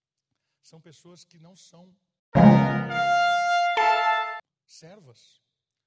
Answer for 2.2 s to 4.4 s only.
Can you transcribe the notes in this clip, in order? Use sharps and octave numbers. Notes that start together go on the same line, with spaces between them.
C#3 F3 G#3 B3 A#4
F5
A4 E5 F5 A5